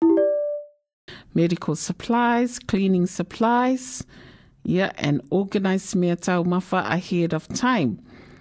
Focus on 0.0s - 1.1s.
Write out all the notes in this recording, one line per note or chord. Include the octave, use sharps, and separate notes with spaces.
E4
G4
D5